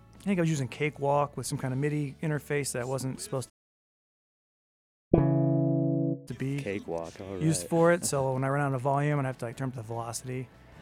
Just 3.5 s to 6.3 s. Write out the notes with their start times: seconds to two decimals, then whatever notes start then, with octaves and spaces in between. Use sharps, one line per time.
5.13 C#3 E3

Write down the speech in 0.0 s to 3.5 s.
I think I was using Cakewalk with some kind of MIDI interface that wasn't supposed